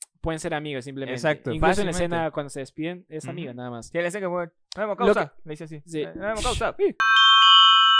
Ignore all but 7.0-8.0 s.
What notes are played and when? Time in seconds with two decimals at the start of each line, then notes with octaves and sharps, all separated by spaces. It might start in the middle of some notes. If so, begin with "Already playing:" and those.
Already playing: C#6 E6 G6
7.16 G7
7.42 F#7